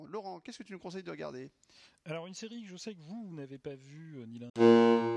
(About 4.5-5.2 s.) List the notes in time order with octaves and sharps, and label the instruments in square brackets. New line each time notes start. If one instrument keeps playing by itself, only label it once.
[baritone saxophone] A#2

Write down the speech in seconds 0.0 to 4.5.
Laurent, qu'est-ce que tu nous conseilles de regarder? Alors une série que je sais que vous, vous n'avez pas vue euh, ni l'un